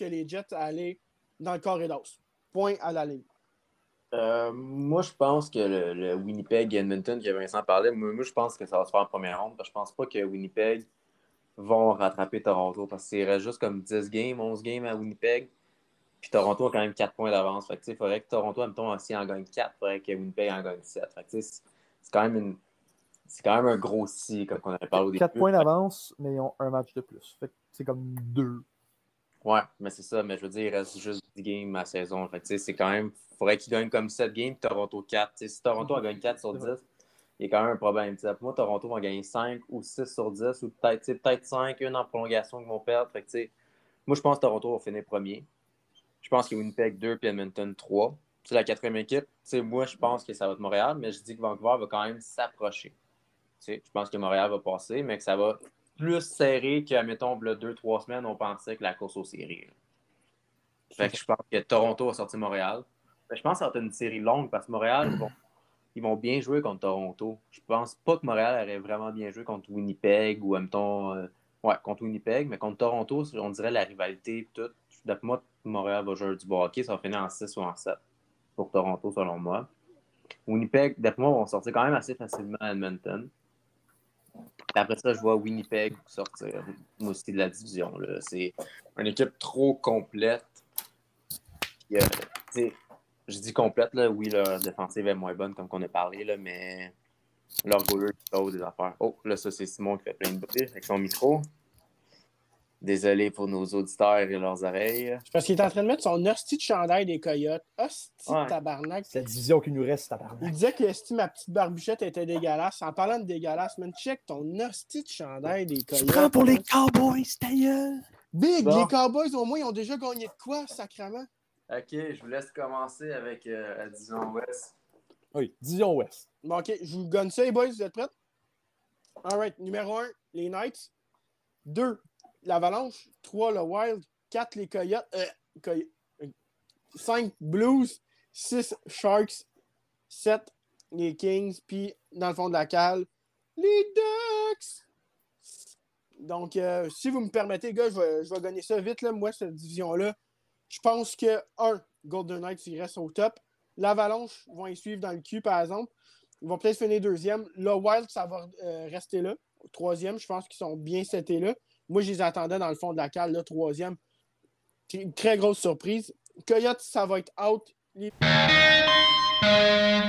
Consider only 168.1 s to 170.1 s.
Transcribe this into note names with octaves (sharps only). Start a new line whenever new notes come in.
D#2
D#4
C6
G#3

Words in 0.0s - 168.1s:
les Jets aller dans le corridor. Point à la ligne. Euh, moi, je pense que le, le Winnipeg et Edmonton que Vincent parlait, moi, moi, je pense que ça va se faire en première ronde. Parce que je pense pas que Winnipeg vont rattraper Toronto parce qu'il reste juste comme 10 games, 11 games à Winnipeg. Puis Toronto a quand même 4 points d'avance. Fait que, il faudrait que Toronto, mettons, si en gagne 4, il faudrait que Winnipeg en gagne 7. Fait que, c'est quand même une. C'est quand même un gros si, comme on avait parlé au début. 4 points d'avance, mais ils ont un match de plus. Fait que c'est comme 2. Ouais, mais c'est ça. Mais je veux dire, il reste juste 10 games à saison. Fait que, tu sais, c'est quand même. Il faudrait qu'ils gagnent comme 7 games, Toronto 4. Tu sais, si Toronto en gagne 4 sur 10, il y a quand même un problème. Tu sais, pour moi, Toronto va gagner 5 ou 6 sur 10, ou peut-être peut-être 5, une en prolongation qu'ils vont perdre. Fait que, tu sais, moi, je pense que Toronto va finir premier. Je pense que Winnipeg 2 puis Edmonton 3. C'est la quatrième équipe. Tu sais, moi, je pense que ça va être Montréal, mais je dis que Vancouver va quand même s'approcher. Tu sais, je pense que Montréal va passer, mais que ça va plus serré que, mettons, deux, trois semaines, on pensait que la course aux séries. Fait que je pense que Toronto va sortir Montréal. Mais je pense que ça va être une série longue parce que Montréal, ils vont, bien jouer contre Toronto. Je pense pas que Montréal aurait vraiment bien joué contre Winnipeg ou, mettons, euh, ouais, contre Winnipeg, mais contre Toronto, on dirait la rivalité tout. D'après moi, Montréal va jouer du hockey, ça va finir en 6 ou en 7 pour Toronto, selon moi. Winnipeg, d'après moi, vont sortir quand même assez facilement à Edmonton. Après ça, je vois Winnipeg sortir moi aussi de la division. C'est une équipe trop complète. Euh, je dis complète, oui, leur défensive est moins bonne comme qu'on a parlé, mais leur goaler qui des affaires. Oh, là, ça, c'est Simon qui fait plein de bruit avec son micro. Désolé pour nos auditeurs et leurs oreilles. Parce qu'il est en train de mettre son hostie de chandail des coyotes. Hostie de Ouais. tabarnak. C'est la division qui nous reste, Il tabarnak. disait que esti, ma petite barbichette était dégueulasse. En parlant de dégueulasse, man, check ton hostie de chandail des coyotes. Prends pour les. Cowboys, ta gueule! Big, Bon. les Cowboys, au moins, ils ont déjà gagné de quoi, sacrement? Ok, je vous laisse commencer avec euh, la division Ouest. Oui, division Ouest. Bon, ok, je vous gonne ça, les boys, vous êtes prêts? Alright, numéro 1, les Knights. 2, l'Avalanche. 3, le Wild. 4, les Coyotes. Euh, 5, Blues. 6, Sharks. 7, les Kings. Puis, dans le fond de la cale, les Ducks. Donc, euh, si vous me permettez, gars, je vais, je vais gagner ça vite. Là. Moi, cette division-là, je pense que, un, Golden Knights, ils restent au top. L'Avalanche vont y suivre dans le cul, par exemple. Ils vont peut-être finir deuxième. Le Wild, ça va euh, rester là. Troisième, je pense qu'ils sont bien setés là. Moi, je les attendais dans le fond de la cale, là, troisième. C'est Une très grosse surprise. Coyotes, ça va être out. Les